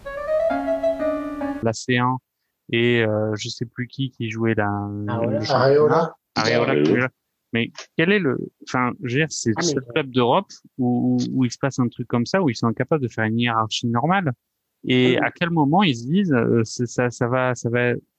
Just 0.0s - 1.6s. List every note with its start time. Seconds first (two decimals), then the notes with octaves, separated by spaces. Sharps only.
0.06 C#5
0.17 D5
0.28 D#5
0.39 E5
0.50 C#4 F5
0.67 E5
0.83 E5
0.99 D4 D#5
1.40 C#4 D5